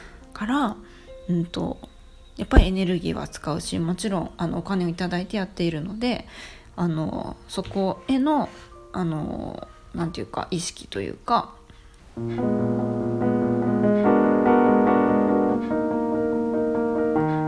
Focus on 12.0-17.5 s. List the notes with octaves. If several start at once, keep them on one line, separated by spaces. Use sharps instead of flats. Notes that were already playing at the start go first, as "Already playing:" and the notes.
A#2
G#3 B3
A#2
G#3 B3
A#2
G#3 B3
A#2
G#3 B3
G#3
B3 D4 F#4 A#4
G#3
B3 D4 F#4 A#4
G#3
B3 D4 F#4 A#4
G#3
B3 D4 F#4 A#4
A#3
D#4 A#4
A#3
D#4 A#4
A#3
D#4 A#4
A#3
D#4 A#4
D#3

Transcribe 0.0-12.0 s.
から、うんと、やっぱりエネルギーは使うしもちろんあのお金を頂いてやっているのであのそこへのあのなて言うか意識というか